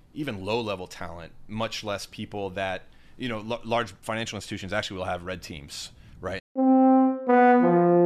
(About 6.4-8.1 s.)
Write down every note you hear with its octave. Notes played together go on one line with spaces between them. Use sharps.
C4
B3
F3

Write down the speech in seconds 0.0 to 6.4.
even low-level talent, much less people that, you know, l- large financial institutions actually will have red teams, right?